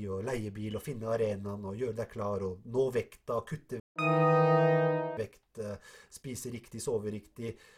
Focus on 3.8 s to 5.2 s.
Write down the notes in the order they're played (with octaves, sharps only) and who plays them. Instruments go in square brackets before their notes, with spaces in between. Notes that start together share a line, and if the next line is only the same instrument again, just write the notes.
[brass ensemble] D#3 E3 D#4 [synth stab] D#6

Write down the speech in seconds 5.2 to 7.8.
vekt, eh, spise riktig, sove riktig,